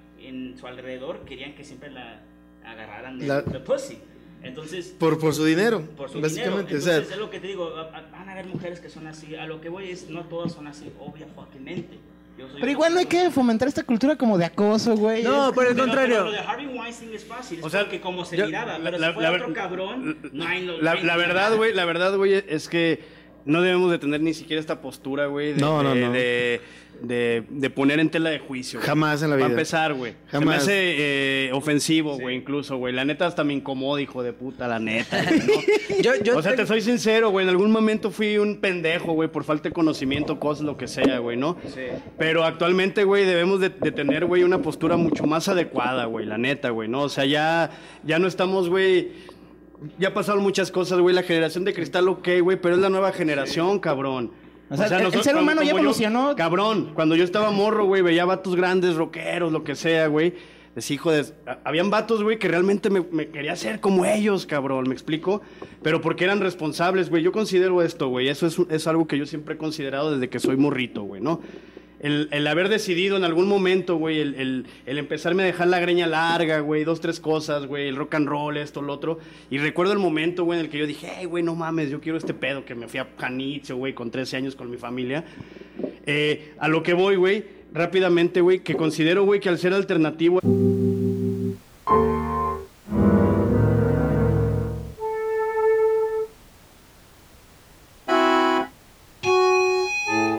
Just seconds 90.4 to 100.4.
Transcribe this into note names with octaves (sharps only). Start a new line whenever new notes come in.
G#2 F#3 B3 G4
D#2 A4 C6
A#1 E2 G2 E3 G3 G#3
C#2 A2 D#3 B3
A4
C4 E4 F#4 E5 G#5 B5
F#4 G#5
A2 G#4 A5